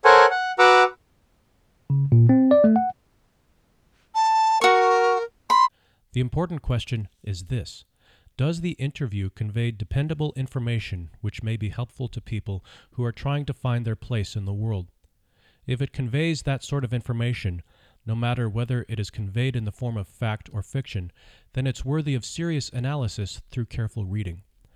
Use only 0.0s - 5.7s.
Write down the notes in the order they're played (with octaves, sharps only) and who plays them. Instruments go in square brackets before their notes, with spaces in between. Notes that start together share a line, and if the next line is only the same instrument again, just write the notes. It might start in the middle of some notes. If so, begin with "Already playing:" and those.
[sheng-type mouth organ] A4 A#4 C5 C#5 F#5 G#5
F#5
F#4 B4 F#5 A#5 D6 E6
[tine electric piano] C#3
A#2
C4
D5
A3
F#5
[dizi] A5
[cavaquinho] F#4 C#6 [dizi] A#4
[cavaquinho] B5 [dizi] C6